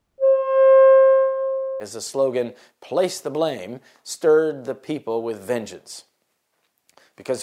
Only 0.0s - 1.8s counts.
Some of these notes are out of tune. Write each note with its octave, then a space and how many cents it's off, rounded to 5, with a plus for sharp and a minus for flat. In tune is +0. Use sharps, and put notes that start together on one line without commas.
C5 +30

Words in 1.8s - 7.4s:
as the slogan, Place the Blame, stirred the people with vengeance. Because